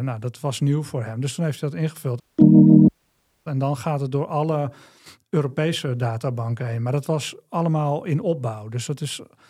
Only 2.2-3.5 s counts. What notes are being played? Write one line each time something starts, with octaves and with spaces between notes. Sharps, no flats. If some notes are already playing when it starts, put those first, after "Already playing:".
D#3 G3 A#3 D#4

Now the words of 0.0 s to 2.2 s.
Nou, dat was nieuw voor hem, dus toen heeft hij dat ingevuld.